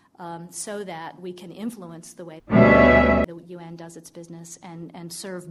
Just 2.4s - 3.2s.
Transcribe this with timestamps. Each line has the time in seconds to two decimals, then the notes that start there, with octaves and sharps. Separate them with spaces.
2.50 D2 B2 G3 C#4 E5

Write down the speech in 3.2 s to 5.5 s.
the UN does its business and, and serve